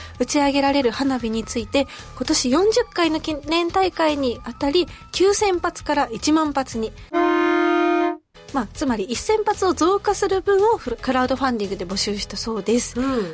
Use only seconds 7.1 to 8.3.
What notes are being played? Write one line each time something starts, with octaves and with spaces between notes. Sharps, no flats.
D#4 F4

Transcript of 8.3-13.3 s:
まあ、つまり1000発を増加する分をフルクラウドファンディングで募集したそうです、うん。